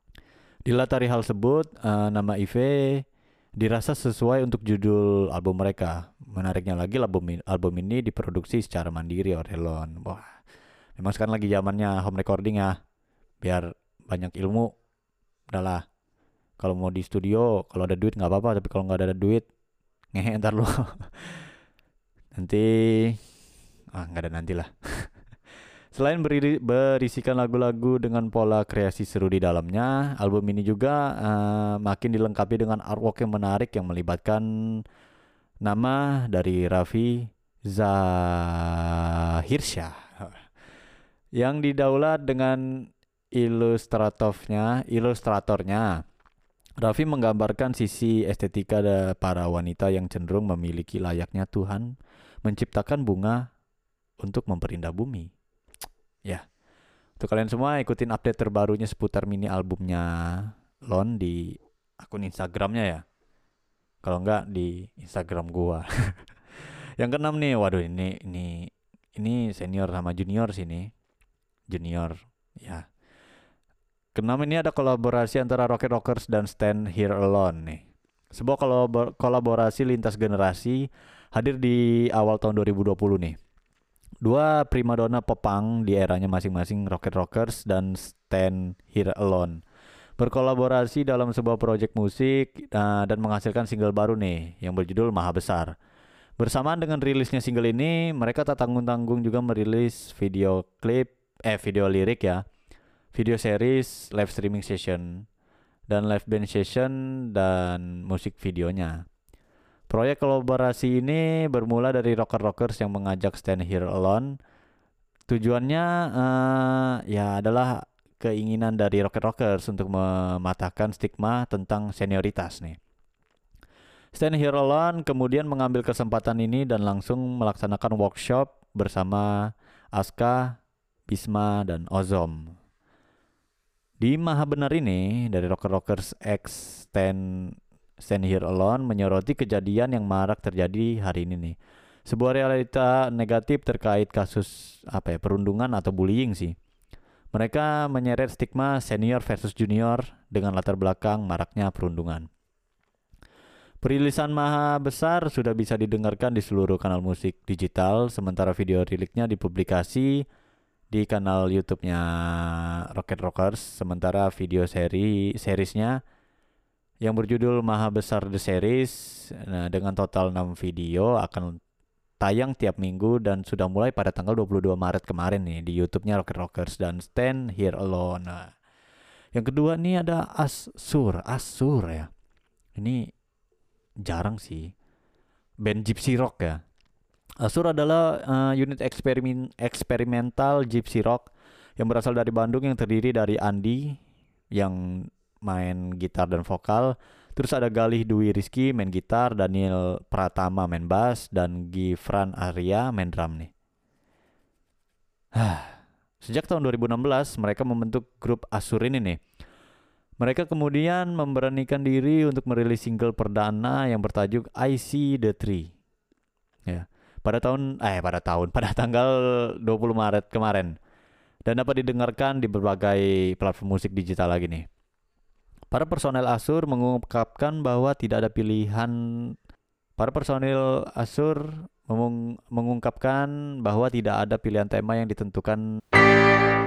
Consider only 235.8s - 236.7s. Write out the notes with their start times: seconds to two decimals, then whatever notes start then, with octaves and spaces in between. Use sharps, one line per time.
235.93 A1 G4 D5 B6